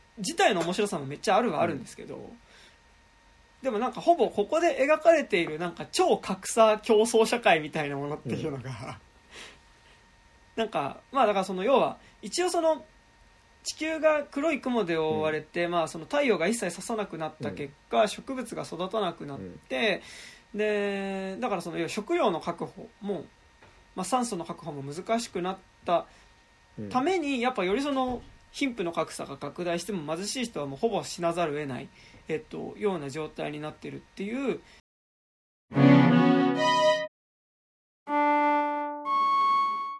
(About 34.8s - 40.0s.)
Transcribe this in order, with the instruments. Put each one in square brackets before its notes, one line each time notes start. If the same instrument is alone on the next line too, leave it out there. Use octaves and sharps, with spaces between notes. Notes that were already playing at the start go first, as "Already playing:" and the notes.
[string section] C#3 E3 F3 B3 C#4 D4
B3 C#4 F#4
D#5 B5
[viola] D4
C#6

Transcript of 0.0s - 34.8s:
自体の面白さもめっちゃあるはあるんですけど、うん、でもなんかほぼここで描かれているなんか超格差競争社会みたいなものっていうのが、うん、なんかまあだからその要は一応その地球が黒い雲で覆われて、うん、まあ、その太陽が一切差さなくなった結果、植物が育たなくなって、でだからその食料の確保もまあ、酸素の確保も難しくなったために、やっぱよりその貧富の格差が拡大しても貧しい人はもうほぼ死なざるを得ない、えっと、ような状態になってるっていう、